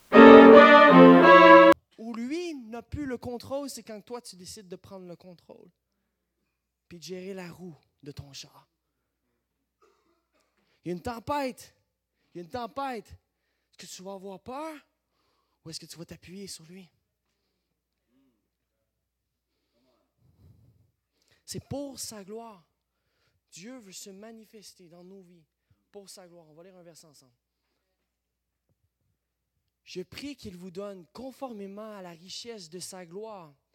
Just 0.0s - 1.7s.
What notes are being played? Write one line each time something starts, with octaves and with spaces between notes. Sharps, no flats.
G3 A#3 C#4 A4 D#5
D4 D5 D#5
F3 C4 A4
E4 C#5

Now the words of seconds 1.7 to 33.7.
où lui n'a plus le contrôle, c'est quand toi tu décides de prendre le contrôle. Puis de gérer la roue de ton char. Il y a une tempête. Il y a une tempête. Est-ce que tu vas avoir peur ou est-ce que tu vas t'appuyer sur lui? C'est pour sa gloire. Dieu veut se manifester dans nos vies pour sa gloire. On va lire un verset ensemble. Je prie qu'il vous donne, conformément à la richesse de sa gloire,